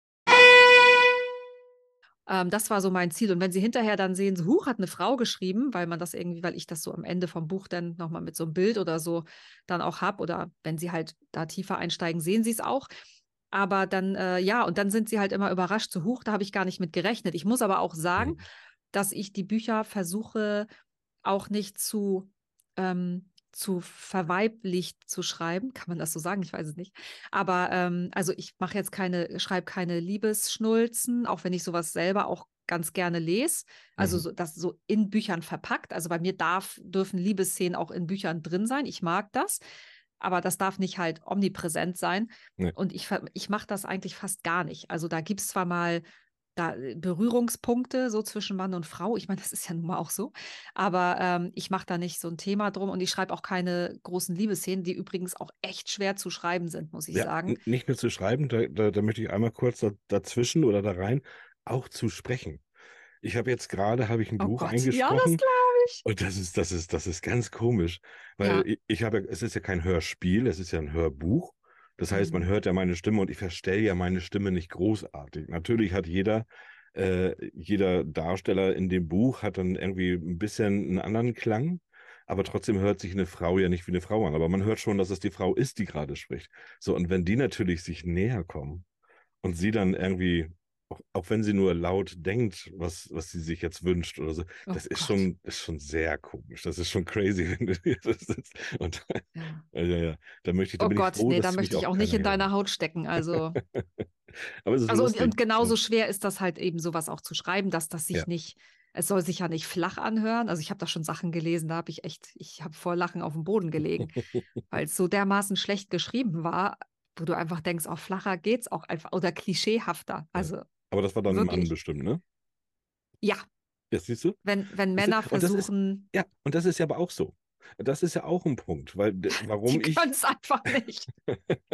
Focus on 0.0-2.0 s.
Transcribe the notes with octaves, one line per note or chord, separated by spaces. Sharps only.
B4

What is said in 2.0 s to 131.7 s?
Ähm, das war so mein Ziel. Und wenn sie hinterher dann sehen, so, huch, hat eine Frau geschrieben, weil man das irgendwie, weil ich das so am Ende vom Buch dann nochmal mit so einem Bild oder so dann auch hab oder wenn sie halt da tiefer einsteigen, sehen sie es auch. Aber dann, äh, ja, und dann sind sie halt immer überrascht, so, huch, da habe ich gar nicht mit gerechnet. Ich muss aber auch sagen, Mhm. dass ich die Bücher versuche auch nicht zu, ähm, zu verweiblicht zu schreiben. Kann man das so sagen? Ich weiß es nicht. Aber ähm, also ich mache jetzt keine, schreibe keine Liebesschnulzen, auch wenn ich sowas selber auch ganz gerne lese. Also Mhm. so, das so in Büchern verpackt. Also bei mir darf, dürfen Liebesszenen auch in Büchern drin sein. Ich mag das. Aber das darf nicht halt omnipräsent sein. Nee. Und ich, ich mache das eigentlich fast gar nicht. Also da gibt's zwar mal da äh, Berührungspunkte so zwischen Mann und Frau. Ich meine, das ist ja nun mal auch so. Aber ähm, ich mache da nicht so ein Thema drum und ich schreibe auch keine großen Liebesszenen, die übrigens auch echt schwer zu schreiben sind, muss ich Ja, sagen. nicht nur zu schreiben, da, da, da möchte ich einmal kurz da, dazwischen oder da rein, auch zu sprechen. Ich habe jetzt gerade, habe ich ein Oh Buch Gott, ja, das eingesprochen glaube ich. und das ist, das ist, das ist ganz komisch, weil Ja. ich, ich habe, es ist ja kein Hörspiel, es ist ja ein Hörbuch. Das heißt, man Mhm. hört ja meine Stimme und ich verstelle ja meine Stimme nicht großartig. Natürlich hat jeder, äh, jeder Darsteller in dem Buch hat dann irgendwie ein bisschen einen anderen Klang, aber trotzdem hört sich eine Frau ja nicht wie eine Frau an. Aber man hört schon, dass es die Frau ist, die gerade spricht. So, und wenn die natürlich sich näher kommen und sie dann irgendwie, auch, auch wenn sie nur laut denkt, was, was sie sich jetzt wünscht oder so, Oh das ist Gott. schon, ist schon sehr komisch. Das ist schon crazy, wenn du das sitzt. Und Ja. ja, ja, ja, da möchte ich, da Oh Gott, ich froh, nee, da möchte ich auch nicht in deiner. Haut stecken. Also, Aber es ist also und, lustig. und genauso schwer ist das halt eben sowas auch zu schreiben, dass das sich Ja. nicht, es soll sich ja nicht flach anhören. Also ich habe da schon Sachen gelesen, da habe ich echt, ich habe vor Lachen auf dem Boden gelegen, weil es so dermaßen schlecht geschrieben war, wo du einfach denkst, auch flacher geht's auch einfach oder klischeehafter. Also Aber das war dann ein Mann Wirklich. bestimmt, ne? ja, Ja, siehst du? wenn, wenn? Männer ist- versuchen, Ja, und das ist ja aber auch so. Das ist ja auch ein Punkt, weil warum die ich. es einfach nicht.